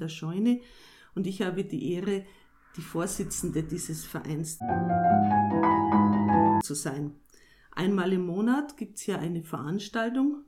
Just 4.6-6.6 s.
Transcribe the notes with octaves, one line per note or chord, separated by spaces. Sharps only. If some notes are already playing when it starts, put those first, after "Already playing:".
Already playing: A#2 F#5
F3 G5
F5
F5
G#2 F#5
G#5
E3 A#5
B5
A#5
G#2 B5
A#5
G#5
E3 A5
A5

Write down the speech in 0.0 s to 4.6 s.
der Scheune und ich habe die Ehre, die Vorsitzende dieses Vereins